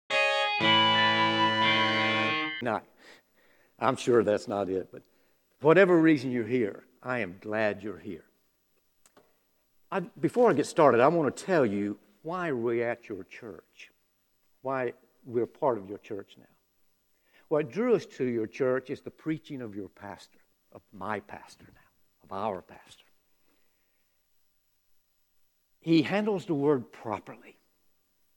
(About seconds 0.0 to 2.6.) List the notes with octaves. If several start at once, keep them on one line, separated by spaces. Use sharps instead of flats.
G#4 C#5 D#5
A2 E3 B5 B6 F#7
A6
D#3 G6 C7 G7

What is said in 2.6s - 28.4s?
night. I'm sure that's not it, but whatever reason you're here, I am glad you're here. I, before I get started, I want to tell you why we're at your church why we're part of your church now. What drew us to your church is the preaching of your pastor, of my pastor now, of our pastor. He handles the word properly.